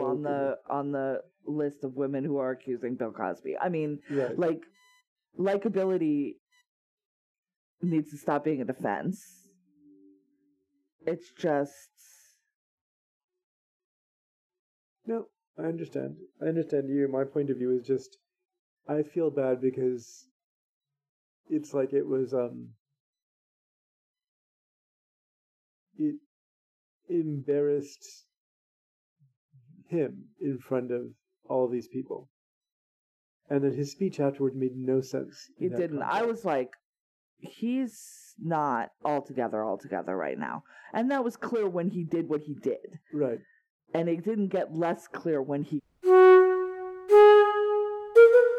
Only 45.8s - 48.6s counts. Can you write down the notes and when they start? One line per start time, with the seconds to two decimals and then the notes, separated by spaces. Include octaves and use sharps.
46.04 F#4
47.10 G#4
48.16 A#4
48.33 B4